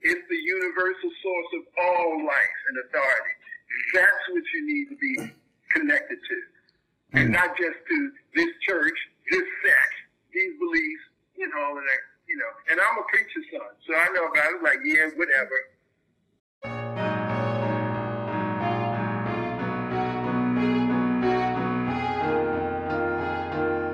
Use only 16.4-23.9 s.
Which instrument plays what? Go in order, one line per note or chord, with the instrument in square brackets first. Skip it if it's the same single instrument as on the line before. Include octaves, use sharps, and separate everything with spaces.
[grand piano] A#1 [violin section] C#5
[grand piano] G#2 F#3 [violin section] D#5
[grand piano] A#1 [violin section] C#5
[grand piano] G#2 F#3
A#1
G#2 F#3
[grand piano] A#1 [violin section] F4
[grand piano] G#2 F#3
[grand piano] B1 [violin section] F4
[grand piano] B2 F#3 B3
[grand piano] B1 [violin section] F#4
[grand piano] B2 F#3 B3
[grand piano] B1 [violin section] G#4
[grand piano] B2 F#3 B3
[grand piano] B1 [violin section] F#4
[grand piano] B2 F#3 B3
[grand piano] F2 [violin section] G#4
[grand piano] D#3 A#3 F4
F2
D#3 A#3 F4
[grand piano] F2 [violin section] G#4
[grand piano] D#3 A#3 F4